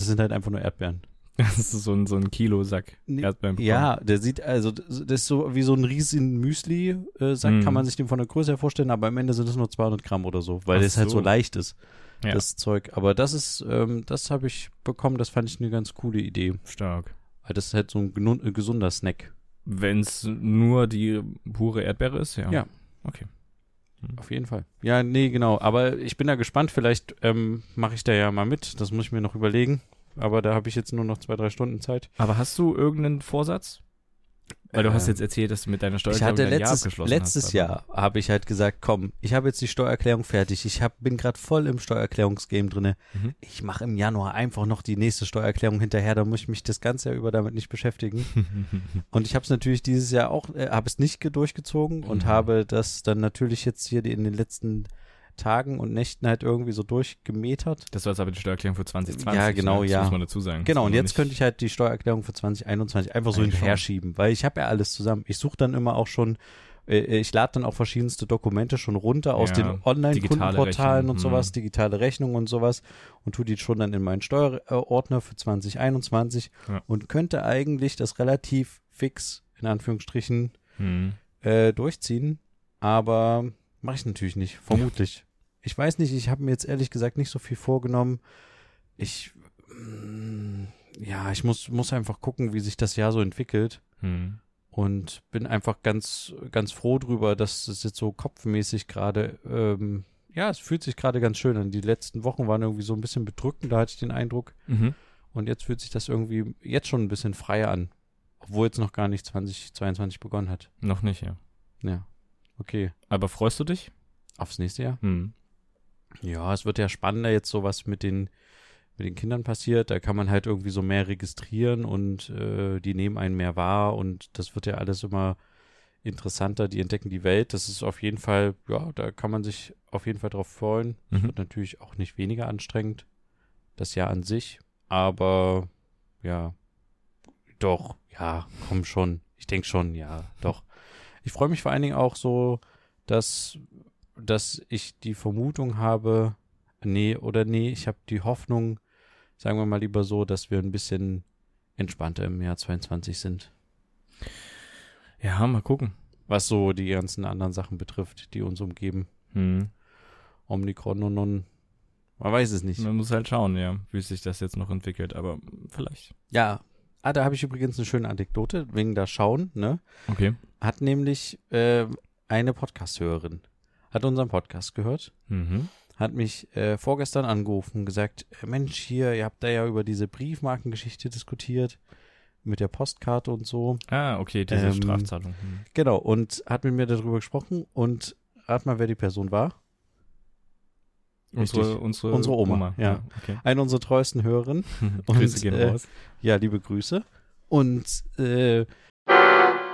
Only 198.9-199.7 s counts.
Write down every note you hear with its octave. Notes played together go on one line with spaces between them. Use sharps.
A#2 D3 F#3 B3 F4 G4